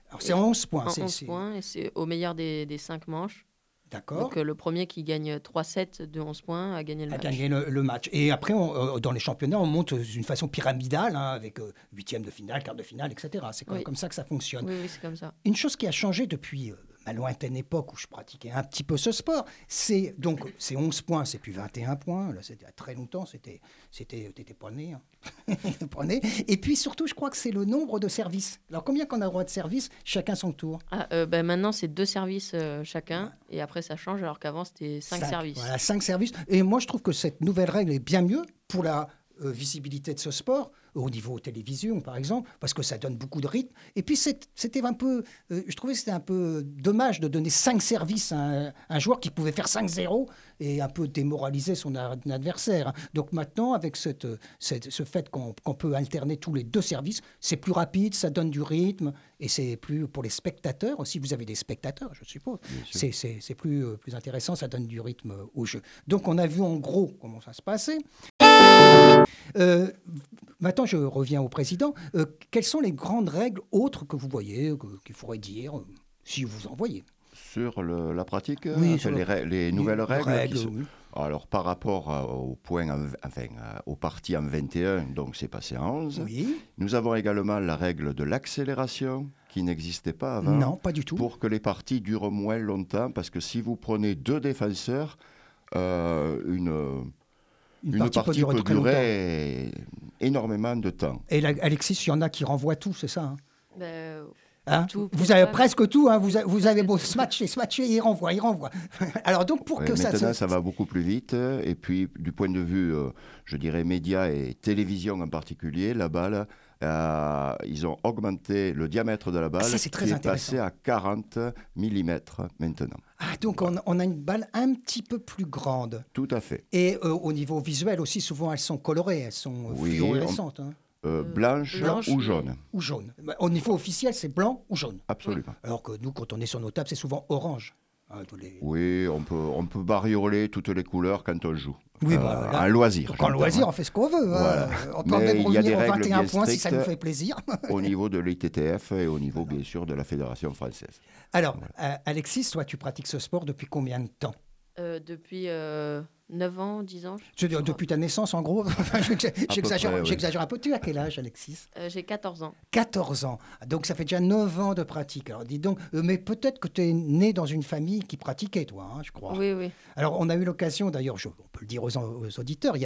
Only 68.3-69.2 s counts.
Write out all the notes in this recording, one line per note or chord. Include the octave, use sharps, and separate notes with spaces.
B3 D4 A4
G3 B3
D3 F#3
B2 D3
B2